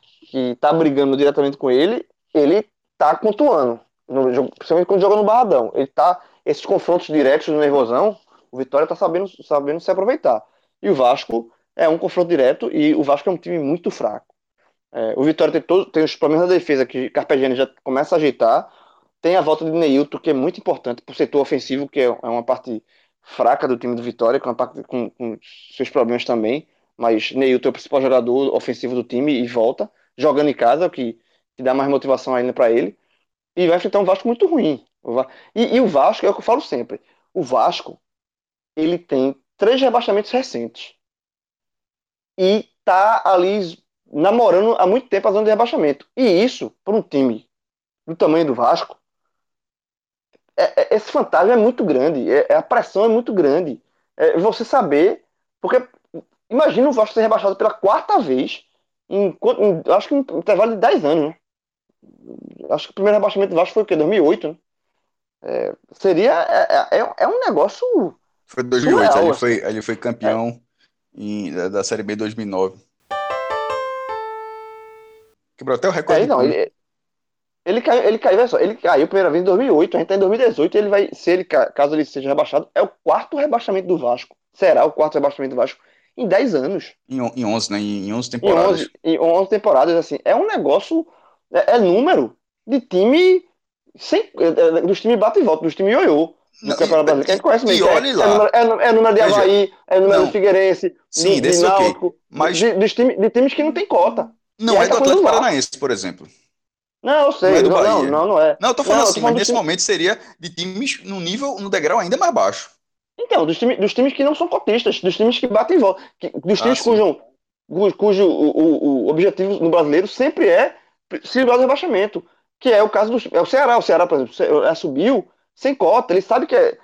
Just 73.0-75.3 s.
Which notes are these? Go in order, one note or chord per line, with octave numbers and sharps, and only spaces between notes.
D5 G5
C5 E5
A4 D5
C5
A4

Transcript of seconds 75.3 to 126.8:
Quebrou até o recorde. É, não, ele, ele caiu, ele caiu, só, ele caiu a primeira vez em 2008, a gente tá em 2018, ele vai, se ele, caso ele seja rebaixado, é o quarto rebaixamento do Vasco. Será o quarto rebaixamento do Vasco em 10 anos. Em, em 11, né? Em, em 11 temporadas. Em 11, em 11 temporadas, assim. É um negócio, é, é número de time, sem, é, é dos times bate e volta, dos times ioiô. Do Campeonato Brasileiro, que a gente conhece mesmo. É, é, número, é, é número de Havaí, é número não. do Figueirense, Sim, de, de Náutico, okay. mas... de, dos time, de times que não tem cota. Não é do Atlético Paranaense, por exemplo. Não, eu sei. Não, é não, não, não, é. Não, eu tô falando não, assim, tô falando mas nesse time... momento seria de times no nível, no degrau ainda mais baixo. Então, dos, time, dos times que não são cotistas, dos times que batem em volta, que, dos times ah, cujo, cujo o, o, o, objetivo no brasileiro sempre é se livrar do rebaixamento, que é o caso do é o Ceará. O Ceará, por exemplo, subiu sem cota, ele sabe que é.